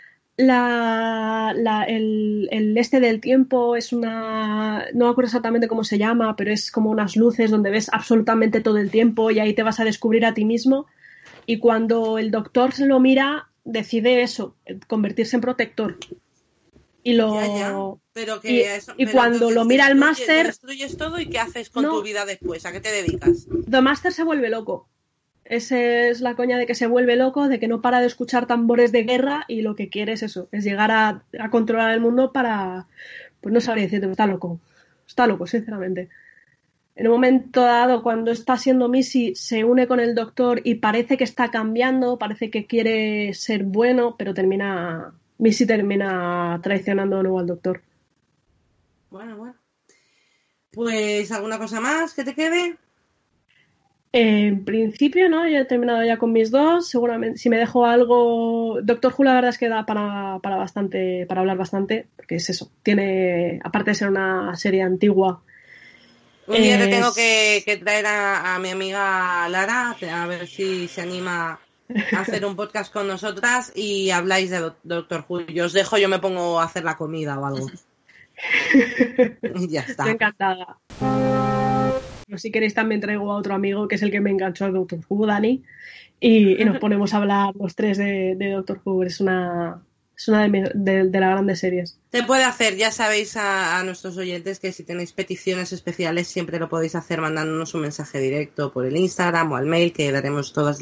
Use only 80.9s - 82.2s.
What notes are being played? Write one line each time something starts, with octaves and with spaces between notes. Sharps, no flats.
C3 G#3 C4